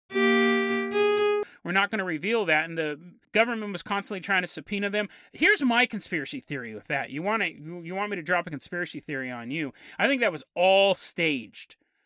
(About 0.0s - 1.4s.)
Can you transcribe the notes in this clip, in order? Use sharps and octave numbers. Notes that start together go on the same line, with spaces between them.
A#3 G4
G#4